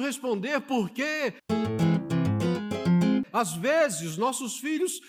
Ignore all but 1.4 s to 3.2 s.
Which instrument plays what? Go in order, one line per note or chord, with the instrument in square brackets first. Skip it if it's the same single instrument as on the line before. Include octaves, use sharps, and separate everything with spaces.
[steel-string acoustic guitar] A3 E4 G#4
A2
E3 G#3 C4
D2
C3 E3
G#2
F3 B3 F4 B4
G#3
C4 G#4 C5 E5
F3
G#3 C4 F4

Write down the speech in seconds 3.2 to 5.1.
às vezes, nossos filhos